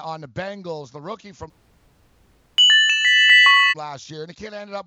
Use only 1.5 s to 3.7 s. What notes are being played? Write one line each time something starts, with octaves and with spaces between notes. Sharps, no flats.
F#7
A6
E7
B6
B6
C#6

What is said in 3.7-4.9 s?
last year, and the kid ended up